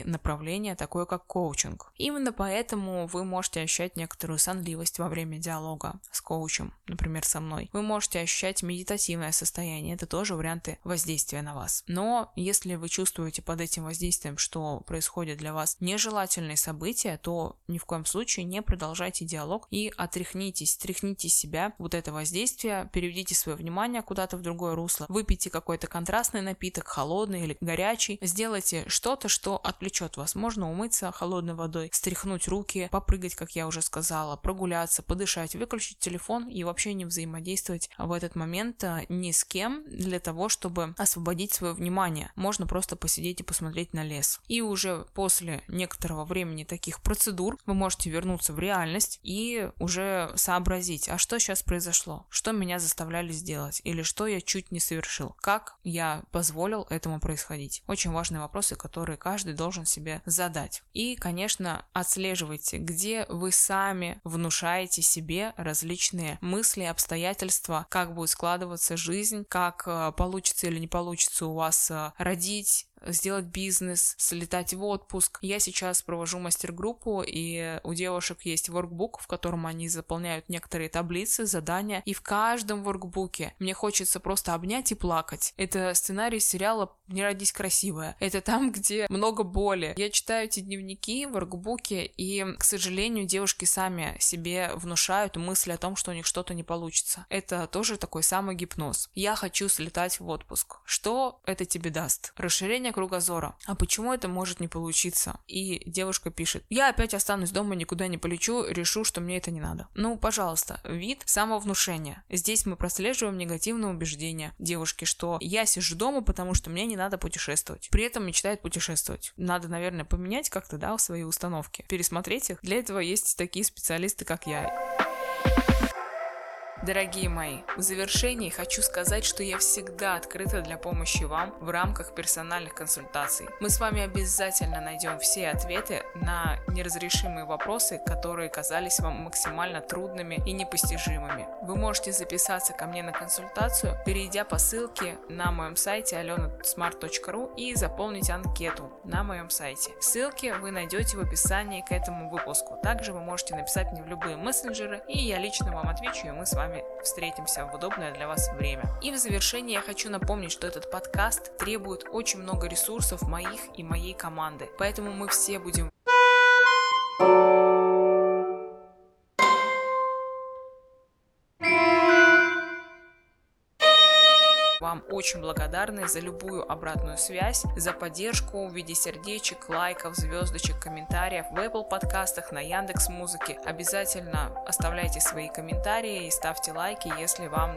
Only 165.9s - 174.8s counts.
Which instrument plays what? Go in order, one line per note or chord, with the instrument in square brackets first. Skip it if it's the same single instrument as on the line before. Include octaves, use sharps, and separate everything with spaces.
[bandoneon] B4
C6
[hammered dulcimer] F#3 A4 D5
[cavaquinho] C5 C6
[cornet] E4 [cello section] F4 [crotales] C7 D7
[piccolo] F#6 [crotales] G6
[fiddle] D#5